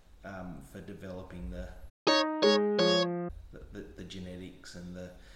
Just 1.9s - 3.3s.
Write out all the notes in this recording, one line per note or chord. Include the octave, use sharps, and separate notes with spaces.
D#4 C#5
G#3 C#5
F3 C#5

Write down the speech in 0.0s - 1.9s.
um, for developing the,